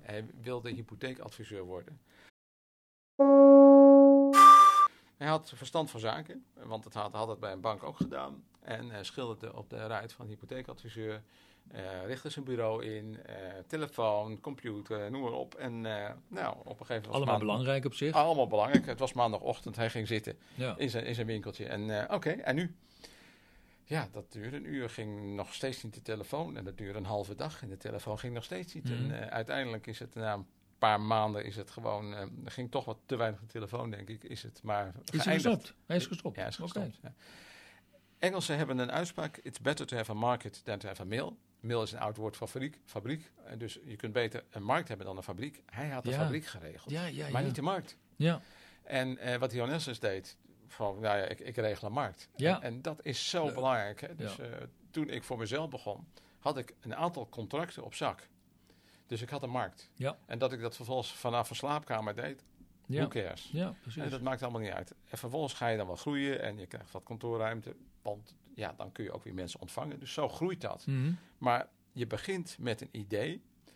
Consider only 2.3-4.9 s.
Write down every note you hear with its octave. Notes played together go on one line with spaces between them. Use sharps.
C#4
D6